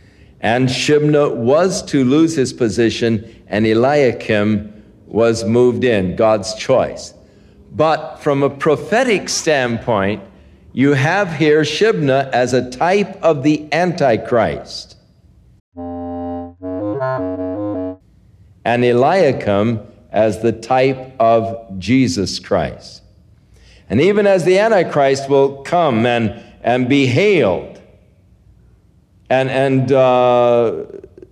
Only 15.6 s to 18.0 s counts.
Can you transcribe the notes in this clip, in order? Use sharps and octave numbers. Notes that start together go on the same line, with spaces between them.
F2
F#2
G#2
C#3
C3
F#2
F#2
G#2
F#2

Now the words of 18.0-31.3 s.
and Eliakim as the type of Jesus Christ. And even as the Antichrist will come and, and be hailed and, and uh,